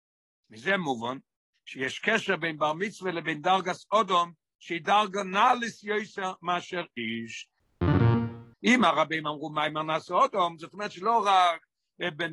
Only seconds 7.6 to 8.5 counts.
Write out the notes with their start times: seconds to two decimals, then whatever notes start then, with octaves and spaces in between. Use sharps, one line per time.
7.81 F2
7.87 D3
7.94 F#2
8.00 A#2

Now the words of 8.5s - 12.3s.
אם הרבים אמרו אם נעשה אודום, זאת אומרת שלא רק